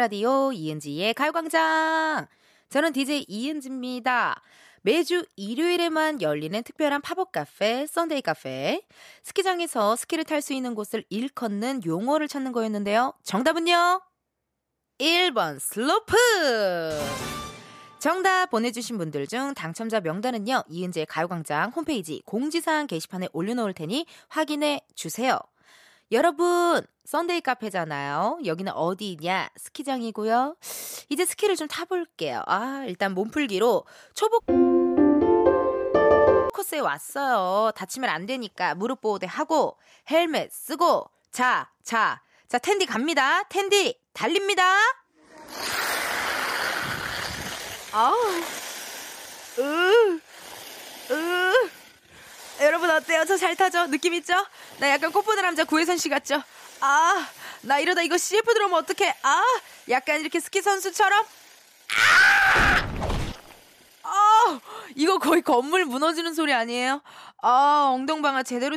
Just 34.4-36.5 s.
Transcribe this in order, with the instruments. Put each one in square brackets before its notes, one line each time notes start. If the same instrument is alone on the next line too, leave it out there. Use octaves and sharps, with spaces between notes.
[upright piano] C4 F4
D4 G4
F4 A4
G4 C5
A4 D5
A4 D5
G4 C5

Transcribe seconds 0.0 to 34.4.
라디오 이은지의 가요광장. 저는 DJ 이은지입니다. 매주 일요일에만 열리는 특별한 팝업 카페, 썬데이 카페. 스키장에서 스키를 탈수 있는 곳을 일컫는 용어를 찾는 거였는데요. 정답은요? 1번 슬로프! 정답 보내주신 분들 중 당첨자 명단은요, 이은지의 가요광장 홈페이지 공지사항 게시판에 올려놓을 테니 확인해 주세요. 여러분, 썬데이 카페잖아요. 여기는 어디냐? 스키장이고요. 이제 스키를 좀 타볼게요. 아, 일단 몸풀기로 초보